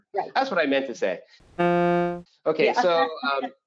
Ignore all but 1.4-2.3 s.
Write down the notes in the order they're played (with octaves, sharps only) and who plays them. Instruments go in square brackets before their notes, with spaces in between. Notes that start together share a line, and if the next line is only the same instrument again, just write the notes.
[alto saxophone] F3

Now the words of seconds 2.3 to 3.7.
Okay. Yeah. So um,